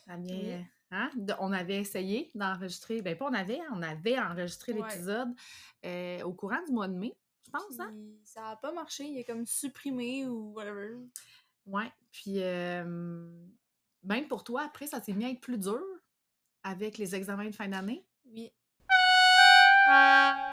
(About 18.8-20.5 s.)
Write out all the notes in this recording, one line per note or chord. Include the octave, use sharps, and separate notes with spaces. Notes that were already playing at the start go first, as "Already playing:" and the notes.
F#5
G5
C#4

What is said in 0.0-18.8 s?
Ça bien. Oui. Hein? on avait essayé d'enregistrer. Ben, pas on avait, on avait enregistré ouais. l'épisode euh, au courant du mois de mai, je pense, hein? Ça n'a pas marché. Il est comme supprimé ou whatever. Ouais. Puis, euh, même pour toi, après, ça s'est mis à être plus dur avec les examens de fin d'année? Oui.